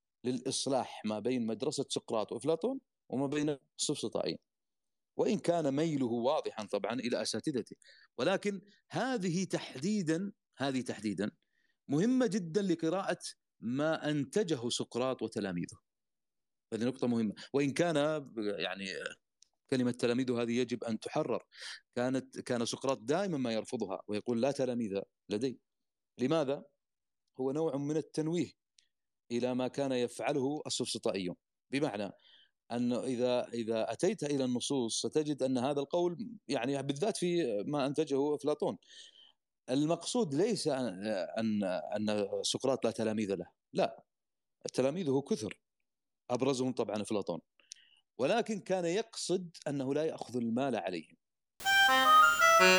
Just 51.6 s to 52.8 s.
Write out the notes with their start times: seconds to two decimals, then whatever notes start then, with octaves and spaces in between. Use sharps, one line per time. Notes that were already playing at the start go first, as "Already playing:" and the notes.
51.65 G5
51.88 C4
52.05 D#5
52.22 F6
52.41 E5
52.60 F#3